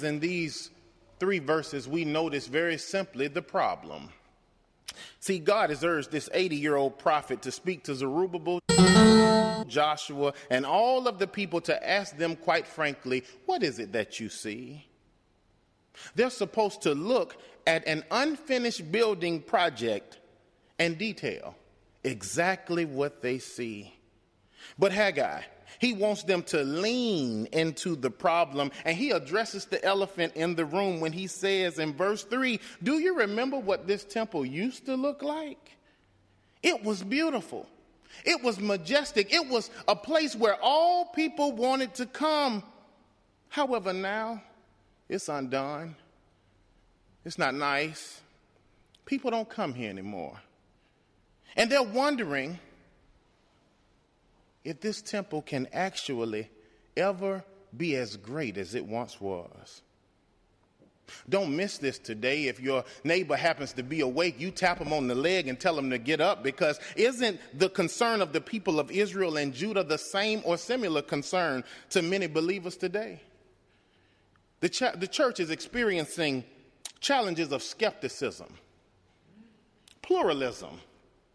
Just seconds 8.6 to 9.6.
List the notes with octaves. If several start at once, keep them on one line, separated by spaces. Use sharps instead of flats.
A#4
F#3
A#4
A3